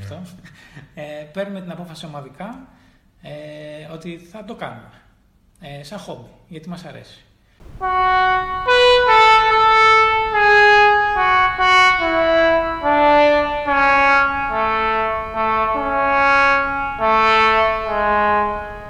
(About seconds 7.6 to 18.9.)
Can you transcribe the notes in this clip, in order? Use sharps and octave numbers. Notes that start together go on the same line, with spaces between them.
F#4
B4
A4
A4
G#4
F#4
F#4
E4
D4
C#4
A3
A3
C#4
A3
G#3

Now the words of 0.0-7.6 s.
αυτό. Ε, παίρνουμε την απόφαση ομαδικά ε, ότι θα το κάνουμε. Ε, σαν χόμπι, γιατί μας αρέσει.